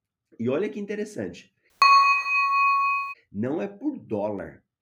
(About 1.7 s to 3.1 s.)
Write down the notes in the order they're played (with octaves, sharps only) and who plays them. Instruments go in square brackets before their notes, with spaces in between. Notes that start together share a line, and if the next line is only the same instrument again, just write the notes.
[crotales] C#6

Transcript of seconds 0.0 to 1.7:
E olha que interessante,